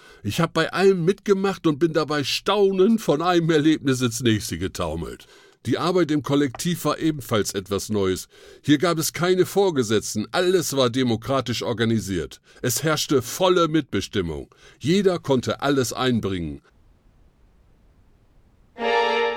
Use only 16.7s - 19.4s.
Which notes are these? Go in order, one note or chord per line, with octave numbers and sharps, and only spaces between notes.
A#3 G#4 A4 D5 A#5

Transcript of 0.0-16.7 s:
Ich habe bei allem mitgemacht und bin dabei staunend von einem Erlebnis ins nächste getaumelt. Die Arbeit im Kollektiv war ebenfalls etwas Neues. Hier gab es keine Vorgesetzten, alles war demokratisch organisiert. Es herrschte volle Mitbestimmung. Jeder konnte alles einbringen.